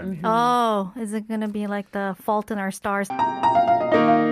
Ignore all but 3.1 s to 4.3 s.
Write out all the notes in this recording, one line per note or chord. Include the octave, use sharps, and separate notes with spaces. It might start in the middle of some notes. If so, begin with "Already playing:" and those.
Already playing: C3 G5
A#5
A#5
F5
F5
D#5
D#3 A#3 D#4 D#5
F5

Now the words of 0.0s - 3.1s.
mean. Oh, is it gonna be like the Fault in Our Stars